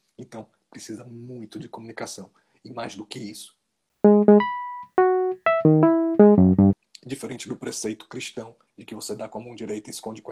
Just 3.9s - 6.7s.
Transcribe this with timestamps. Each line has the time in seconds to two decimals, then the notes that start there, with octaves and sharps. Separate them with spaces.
4.04 G#3
4.28 G#3
4.40 B5
4.98 F#4
5.46 E5
5.65 D#3
5.83 E4
6.19 G#3
6.38 F#2
6.59 G2